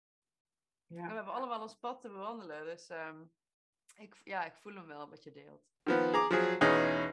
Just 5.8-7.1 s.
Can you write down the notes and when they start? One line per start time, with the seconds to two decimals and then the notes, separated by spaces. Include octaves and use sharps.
5.86 D#3 F3 B3
6.14 G#4 A#5 D6
6.31 F3 F#3 G#4
6.61 E2 B2 C#4 D#4 G#4